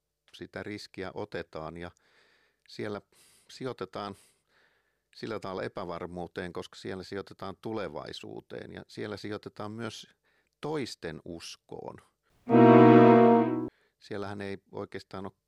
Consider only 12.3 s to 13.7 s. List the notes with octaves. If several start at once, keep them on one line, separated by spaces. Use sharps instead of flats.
B2 A#3 D#4 E4 F#4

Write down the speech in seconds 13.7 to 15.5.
Siellähän ei oikeastaan ole